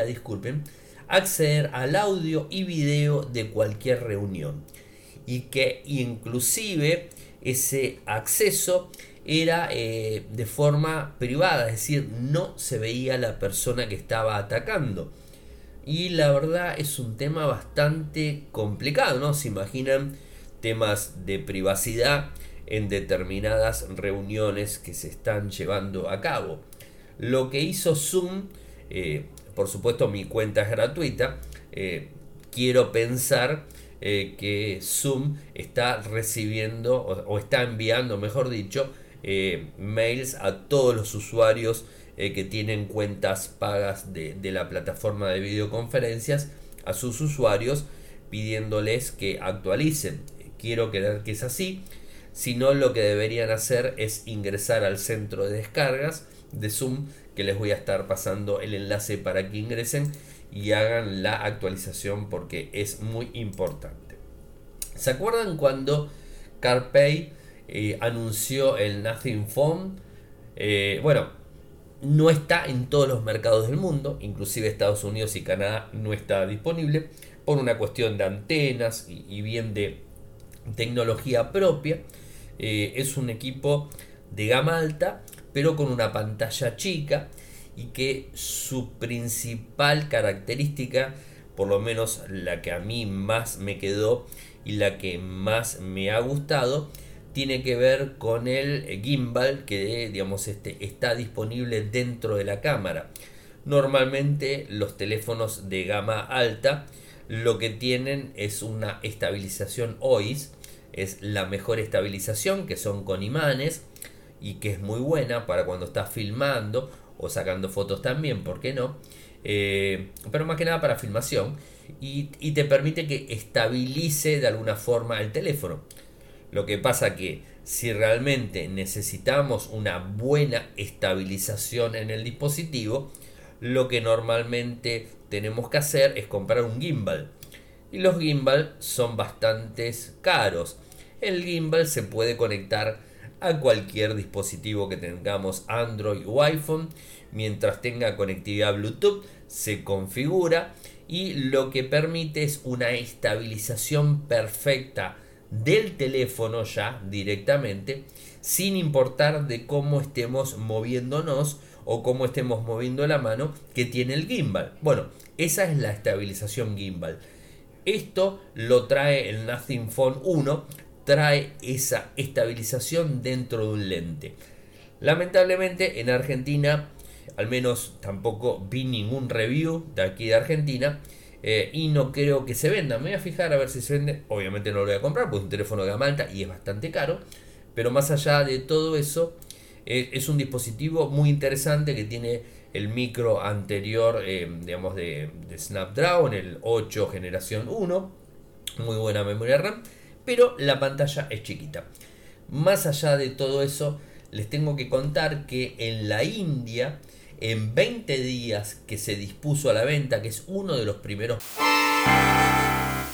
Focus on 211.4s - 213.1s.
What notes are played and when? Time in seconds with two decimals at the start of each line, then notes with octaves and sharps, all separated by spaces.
211.58 D4 A4 B4 A#5 C6 E6
212.06 C2 G5 C7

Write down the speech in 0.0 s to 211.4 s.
disculpen, acceder al audio y video de cualquier reunión y que inclusive ese acceso era eh, de forma privada, es decir, no se veía la persona que estaba atacando. Y la verdad es un tema bastante complicado, ¿no? Se imaginan temas de privacidad en determinadas reuniones que se están llevando a cabo. Lo que hizo Zoom, eh, por supuesto mi cuenta es gratuita, eh, quiero pensar eh, que Zoom está recibiendo o, está enviando, mejor dicho, mails a todos los usuarios que tienen cuentas pagas de, de la plataforma de videoconferencias a sus usuarios pidiéndoles que actualicen. Quiero creer que es así. Si no, lo que deberían hacer es ingresar al centro de descargas de Zoom que les voy a estar pasando el enlace para que ingresen y hagan la actualización porque es muy importante. ¿Se acuerdan cuando CarPay eh, anunció el Nothing Phone? Eh, bueno, no está en todos los mercados del mundo, inclusive Estados Unidos y Canadá no está disponible por una cuestión de antenas y, bien de tecnología propia. Eh, es un equipo de gama alta pero con una pantalla chica y que su principal característica, por lo menos la que a mí más me quedó y la que más me ha gustado, tiene que ver con el gimbal que digamos este, está disponible dentro de la cámara. Normalmente los teléfonos de gama alta lo que tienen es una estabilización OIS, es la mejor estabilización que son con imanes y que es muy buena para cuando estás filmando o sacando fotos también, ¿por qué no? Eh, pero más que nada para filmación y, te permite que estabilice de alguna forma el teléfono. Lo que pasa que si realmente necesitamos una buena estabilización en el dispositivo, lo que normalmente tenemos que hacer es comprar un gimbal. Y los gimbal son bastante caros. El gimbal se puede conectar a cualquier dispositivo que tengamos Android o iPhone. Mientras tenga conectividad Bluetooth se configura y lo que permite es una estabilización perfecta del teléfono ya directamente sin importar de cómo estemos moviéndonos o cómo estemos moviendo la mano que tiene el gimbal. Bueno, esa es la estabilización gimbal. Esto lo trae el Nothing Phone 1 trae esa estabilización dentro de un lente. Lamentablemente en Argentina, al menos tampoco vi ningún review de aquí de Argentina. Eh, y no creo que se venda. Me voy a fijar a ver si se vende. Obviamente no lo voy a comprar porque es un teléfono de gama alta y es bastante caro. Pero más allá de todo eso, eh, es un dispositivo muy interesante que tiene el micro anterior, eh, digamos, de, de Snapdragon, el 8 generación 1. Muy buena memoria RAM pero la pantalla es chiquita. Más allá de todo eso, les tengo que contar que en la India, en 20 días que se dispuso a la venta, que es uno de los primeros